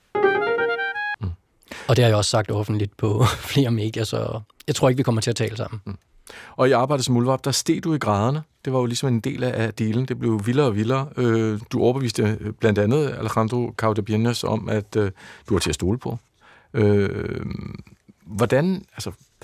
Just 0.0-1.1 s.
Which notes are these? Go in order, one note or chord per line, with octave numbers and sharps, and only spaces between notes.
G#4
G4 G5
G#4
F5
A#4
A#4 G5
F5
G5
G#5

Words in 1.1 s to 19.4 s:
Mm. Og det har jeg også sagt offentligt på flere medier, så jeg tror ikke, vi kommer til at tale sammen. Mm. Og i arbejdet som Ulvarp, der steg du i graderne. Det var jo ligesom en del af dealen. Det blev vildere og vildere. Øh, du overbeviste øh, blandt andet Alejandro Caudebianes om, at øh, du var til at stole på. Hvordan, altså,